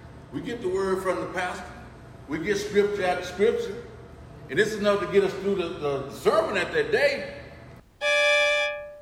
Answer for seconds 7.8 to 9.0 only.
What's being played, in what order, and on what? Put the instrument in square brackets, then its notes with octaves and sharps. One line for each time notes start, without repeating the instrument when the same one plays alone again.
[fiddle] D5 G#5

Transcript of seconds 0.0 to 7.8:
we get the word from the pastor. We get scripture after scripture. And it's enough to get us through the, the sermon at that day.